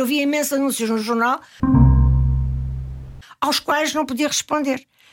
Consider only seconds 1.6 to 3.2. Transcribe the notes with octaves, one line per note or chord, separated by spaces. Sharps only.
C4
C2 C3 A#3